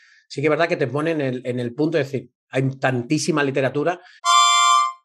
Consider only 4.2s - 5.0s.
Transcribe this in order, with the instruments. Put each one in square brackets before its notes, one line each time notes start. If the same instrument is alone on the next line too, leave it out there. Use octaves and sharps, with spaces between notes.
[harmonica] F5 C6 D6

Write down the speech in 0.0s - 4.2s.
Sí que es verdad que te pone en el, en el punto de decir, hay tantísima literatura